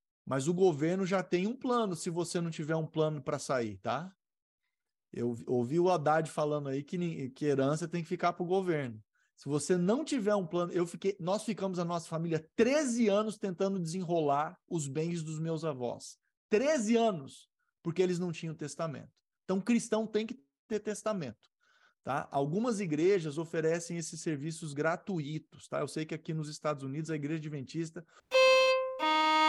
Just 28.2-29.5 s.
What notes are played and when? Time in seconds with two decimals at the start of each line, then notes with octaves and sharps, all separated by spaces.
28.32 C5
29.01 D#4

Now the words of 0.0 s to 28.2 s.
mas o governo já tem um plano se você não tiver um plano para sair, tá? Eu ouvi o Haddad falando aí que, que herança tem que ficar para o governo. Se você não tiver um plano, eu fiquei, nós ficamos a nossa família 13 anos tentando desenrolar os bens dos meus avós. 13 anos, porque eles não tinham testamento. Então, cristão tem que ter testamento. Tá? Algumas igrejas oferecem esses serviços gratuitos. Tá? Eu sei que aqui nos Estados Unidos a Igreja Adventista